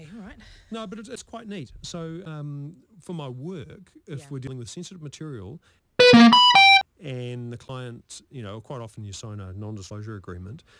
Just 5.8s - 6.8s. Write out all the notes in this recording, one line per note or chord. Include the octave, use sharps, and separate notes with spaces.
B4
A#3
B5
G5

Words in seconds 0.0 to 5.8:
Okay, all right. No, but it's, it's quite neat. So um, for my work, if Yeah. we're dealing with sensitive material